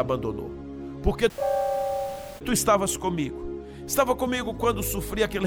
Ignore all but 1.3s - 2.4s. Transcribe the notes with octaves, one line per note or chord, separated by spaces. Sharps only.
C#5 D5 G5